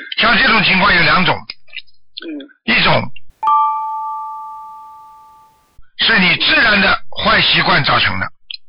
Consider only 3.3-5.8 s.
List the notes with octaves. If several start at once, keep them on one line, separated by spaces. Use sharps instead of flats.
A5 D6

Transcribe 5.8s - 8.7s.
是你自然的坏习惯造成的，